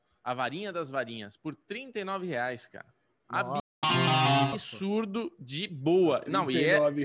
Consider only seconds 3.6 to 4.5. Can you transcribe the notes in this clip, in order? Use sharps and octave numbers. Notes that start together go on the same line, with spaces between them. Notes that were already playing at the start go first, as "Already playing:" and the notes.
D#3
C3 F3
D#3
C#3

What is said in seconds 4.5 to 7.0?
Absurdo de boa. 39 Não, e é...